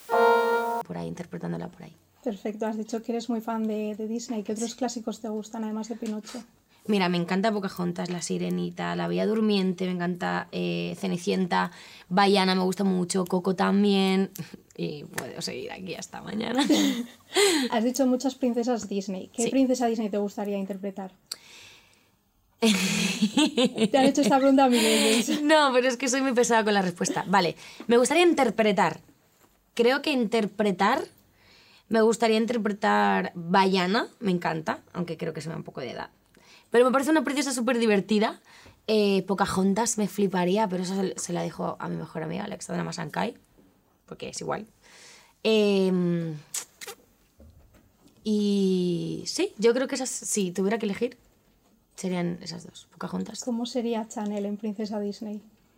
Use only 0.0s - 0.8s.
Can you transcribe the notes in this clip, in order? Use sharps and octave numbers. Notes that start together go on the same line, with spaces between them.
A3 A#3 A#4 C5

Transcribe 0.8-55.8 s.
por ahí, interpretándola por ahí. Perfecto, has dicho que eres muy fan de, de Disney. ¿Qué otros clásicos te gustan además de Pinocho? Mira, me encanta Pocahontas, La Sirenita, La Bella Durmiente, me encanta eh, Cenicienta, Bayana me gusta mucho, Coco también. Y puedo seguir aquí hasta mañana. Has dicho muchas princesas Disney. ¿Qué princesa Disney te gustaría interpretar? Te han hecho esta pregunta a mí. No, pero es que soy muy pesada con la respuesta. Vale, me gustaría interpretar. Creo que interpretar. Me gustaría interpretar Bayana, me encanta, aunque creo que se me da un poco de edad. Pero me parece una princesa súper divertida. Eh, Pocahontas me fliparía, pero eso se, la dejo a mi mejor amiga, Alexandra Masankai, porque es igual. Em, y sí, yo creo que esas, si tuviera que elegir, serían esas dos, Pocahontas. ¿Cómo sería Chanel en Princesa Disney?